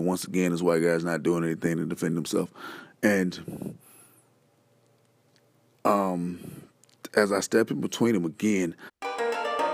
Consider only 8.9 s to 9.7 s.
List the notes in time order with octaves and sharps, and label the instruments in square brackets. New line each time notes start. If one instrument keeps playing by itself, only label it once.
[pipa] G4 B4
A#3
A4 F5
D5
F3 F#3 D#4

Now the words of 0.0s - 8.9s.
Once again, this white guy's not doing anything to defend himself. And um, as I step in between him again,